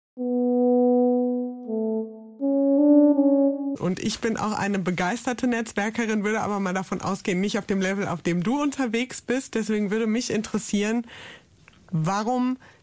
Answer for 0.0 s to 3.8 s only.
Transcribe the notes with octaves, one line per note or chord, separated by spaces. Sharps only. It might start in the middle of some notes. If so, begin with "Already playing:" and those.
B3
A3
C#4
D4
C#4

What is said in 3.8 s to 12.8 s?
Und ich bin auch eine begeisterte Netzwerkerin, würde aber mal davon ausgehen, nicht auf dem Level, auf dem du unterwegs bist. Deswegen würde mich interessieren, warum